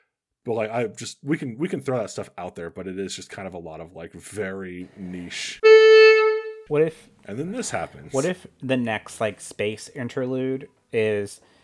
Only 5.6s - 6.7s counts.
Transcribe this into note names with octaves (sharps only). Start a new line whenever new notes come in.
A4